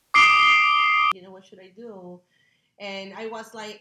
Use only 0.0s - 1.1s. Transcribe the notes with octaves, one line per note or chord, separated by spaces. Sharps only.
D6 D#6 C7 D7 G7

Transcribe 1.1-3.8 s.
you know, what should I do? and I was like,